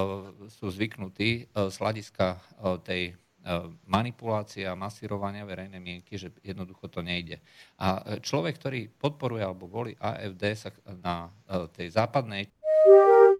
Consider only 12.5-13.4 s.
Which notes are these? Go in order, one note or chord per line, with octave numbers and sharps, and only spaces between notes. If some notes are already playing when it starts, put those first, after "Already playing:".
D#5
G4
A#4